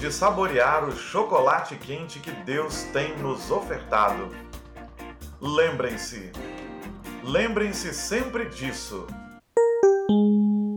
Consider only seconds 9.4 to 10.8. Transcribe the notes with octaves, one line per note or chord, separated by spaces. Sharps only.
A#4
G4
G#3